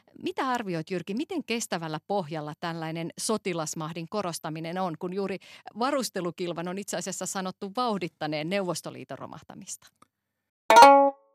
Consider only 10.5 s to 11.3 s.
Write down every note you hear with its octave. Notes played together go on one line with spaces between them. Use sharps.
A3
A#4
C#4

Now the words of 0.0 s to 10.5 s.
Mitä arvioit Jyrki, miten kestävällä pohjalla tällainen sotilasmahdin korostaminen on, kun juuri varustelukilvan on itse asiassa sanottu vauhdittaneen Neuvostoliiton romahtamista?